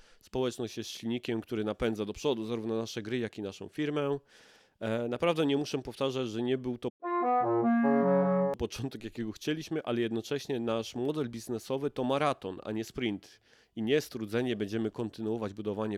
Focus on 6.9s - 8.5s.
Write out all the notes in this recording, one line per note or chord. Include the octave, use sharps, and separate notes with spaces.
F4
B3
A#2
A#3
C#3
F#3
C#3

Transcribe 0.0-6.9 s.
Społeczność jest silnikiem, który napędza do przodu zarówno nasze gry, jak i naszą firmę. E, naprawdę nie muszę powtarzać, że nie był to